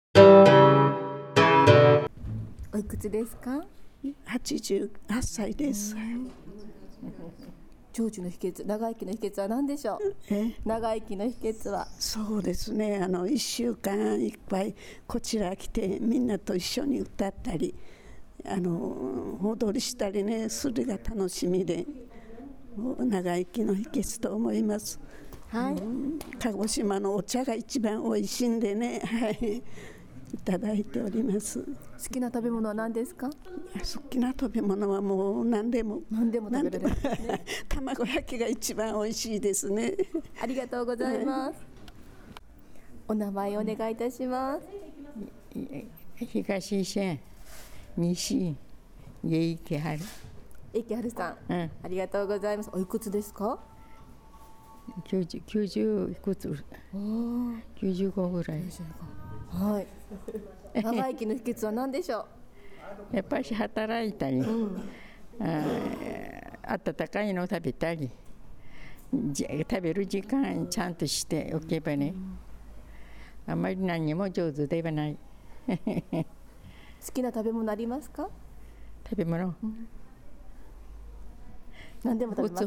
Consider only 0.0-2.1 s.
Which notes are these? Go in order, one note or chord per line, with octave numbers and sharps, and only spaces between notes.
E3 G3
C#3 E3
C#3 E3
B2 D3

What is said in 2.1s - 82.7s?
おいくつですか？88歳です 長寿の秘訣長生きの秘訣は何でしょう？え？長生きの秘訣は？そうですね。あの1週間いっぱい こちら来てみんなと一緒に歌ったりあの踊りしたりねそれが楽しみでもう長生きの秘訣と思います。はい。鹿児島のお茶が一番美味しいんでね。はいいただいております。好きな食べ物は何ですか？好きな食べ物はもう何でも。何でも食べれるね。卵焼きが一番美味しいですね。ありがとうございます。お名前お願いいたします。東線西家池春。池春さん、うん。ありがとうございます。おいくつですか？90 90いくつ 95ぐらい はい。長生きの秘訣は何でしょう？やっぱし働いたり、あー温かいの食べたりじ食べる時間ちゃんとしておけばね、あんまり何にも上手ではない。好きな食べ物ありますか？食べ物？何でも食べます？